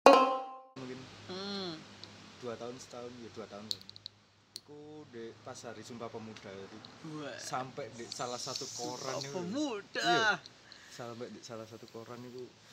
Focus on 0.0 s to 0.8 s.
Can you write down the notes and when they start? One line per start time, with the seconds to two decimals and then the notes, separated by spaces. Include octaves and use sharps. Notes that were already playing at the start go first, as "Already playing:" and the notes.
0.06 C#4
0.13 C4